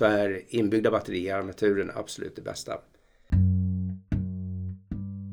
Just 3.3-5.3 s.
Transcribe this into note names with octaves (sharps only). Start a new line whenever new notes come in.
F#2
F#2
G2